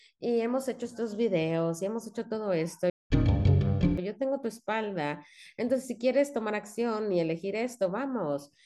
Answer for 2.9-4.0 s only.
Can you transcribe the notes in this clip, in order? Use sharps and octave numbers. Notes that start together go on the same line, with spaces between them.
F1 A#2 D#3 C#4
C#2 G2
F#2 C#3
G2
D1 F3 D4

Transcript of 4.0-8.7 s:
Yo tengo tu espalda. Entonces, si quieres tomar acción y elegir esto, vamos.